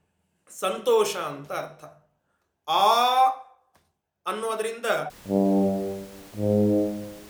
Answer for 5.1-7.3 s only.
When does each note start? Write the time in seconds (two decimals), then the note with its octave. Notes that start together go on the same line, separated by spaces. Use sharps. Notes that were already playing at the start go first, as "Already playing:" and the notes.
5.28 G2
6.36 G#2